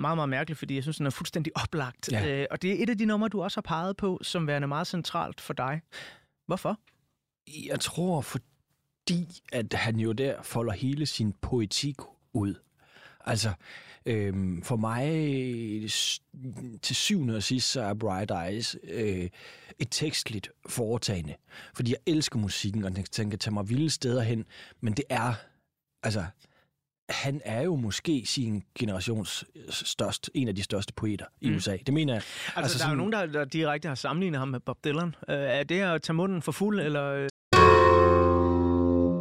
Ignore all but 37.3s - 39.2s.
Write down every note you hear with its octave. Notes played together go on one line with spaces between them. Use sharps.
F2 F#4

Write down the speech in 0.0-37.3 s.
meget, meget mærkeligt, fordi jeg synes, den er fuldstændig oplagt. Ja. Øh, og det er et af de numre, du også har peget på, som værende meget centralt for dig. Hvorfor? Jeg tror, fordi at han jo der folder hele sin poetik ud. Altså, øhm, for mig til syvende og sidst, så er Bright Eyes øh, et tekstligt foretagende. Fordi jeg elsker musikken, og den kan tage mig vilde steder hen, men det er, altså, han er jo måske sin generations største, en af de største poeter i Mm. USA. Det mener jeg. Altså, altså der er jo nogen, der, der direkte har sammenlignet ham med Bob Dylan. Øh, er det at tage munden for fuld, eller... øh,